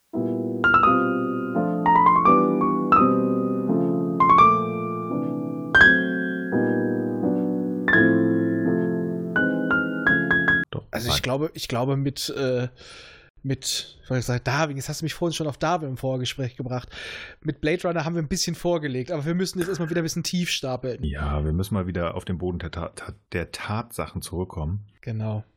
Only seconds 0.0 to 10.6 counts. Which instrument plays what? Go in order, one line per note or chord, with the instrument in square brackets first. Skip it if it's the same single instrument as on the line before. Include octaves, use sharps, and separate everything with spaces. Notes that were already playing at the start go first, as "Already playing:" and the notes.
[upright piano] A#2 G3 B3 E4
[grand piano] F6
E6
[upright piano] B2 G3 C4 F4 [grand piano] D#6
[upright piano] F3 A3 D4 F4
[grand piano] A#5
B5
C6
C#6
[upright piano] E3 G3 B3 D4 F4 [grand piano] D6
[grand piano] C#6
E6
[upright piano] B2 G3 C4 [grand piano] D#6
[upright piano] C#3 F3 A3
[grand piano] C6
C#6
[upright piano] A#2 F3 A3 [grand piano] D6
[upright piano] C3 E3 A3 D4
[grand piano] G6
[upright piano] F#3 A3 C4 [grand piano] G#6
[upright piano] A#2 G3 B3 D#4
F#3 B3 D4
[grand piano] A6
[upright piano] A2 F3 A3 C4 [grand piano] G#6
[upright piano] C3 F3 A3
[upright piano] E3 G#3 C4 D#4 [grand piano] F#6
[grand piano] F6
[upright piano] C#3 F3 A3 [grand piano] G#6
[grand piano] G#6
G#6